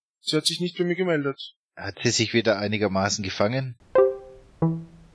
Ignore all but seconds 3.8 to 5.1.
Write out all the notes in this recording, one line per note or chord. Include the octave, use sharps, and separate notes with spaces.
G4 C5
E3